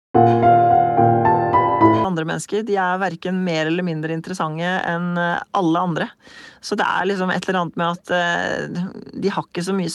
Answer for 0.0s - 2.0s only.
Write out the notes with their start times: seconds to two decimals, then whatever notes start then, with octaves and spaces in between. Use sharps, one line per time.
0.14 A#2 F#5
0.43 F5
0.70 F#5
0.97 A#2 G5
1.25 A5
1.53 B5
1.81 A2 B5